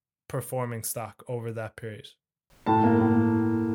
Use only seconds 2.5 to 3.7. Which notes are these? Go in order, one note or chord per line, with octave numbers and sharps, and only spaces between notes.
A2 A5
A#3
A2